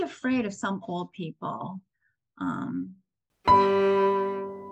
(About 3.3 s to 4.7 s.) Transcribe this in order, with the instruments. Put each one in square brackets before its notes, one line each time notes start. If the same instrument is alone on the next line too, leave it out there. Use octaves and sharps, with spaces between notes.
[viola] G3 [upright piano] B5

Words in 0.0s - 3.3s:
afraid of some old people um,